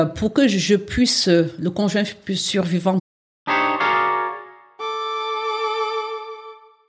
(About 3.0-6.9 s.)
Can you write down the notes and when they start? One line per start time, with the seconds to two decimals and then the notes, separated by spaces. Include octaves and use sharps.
3.47 D4 D#4 G4 C5 C#5
3.80 F#4 G#4 A#4 C#5 D5 F5
4.79 A4 D6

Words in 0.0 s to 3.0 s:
euh, pour que je puisse, euh, le conjoint survivant